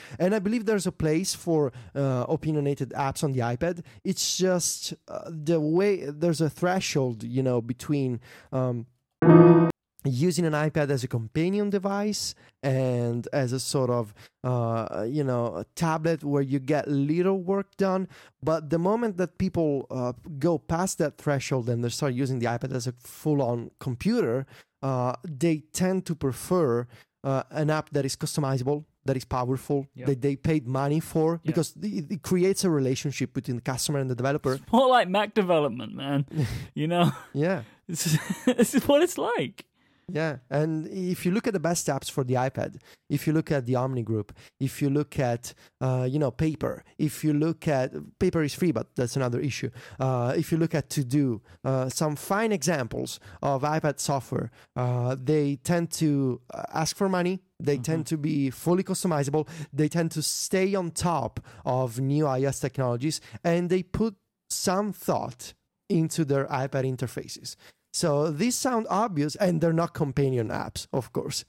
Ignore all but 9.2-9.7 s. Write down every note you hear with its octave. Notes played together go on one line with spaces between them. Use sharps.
E3 F3 D#4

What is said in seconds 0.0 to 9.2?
And I believe there's a place for uh, opinionated apps on the iPad. It's just uh, the way there's a threshold, you know, between. Um,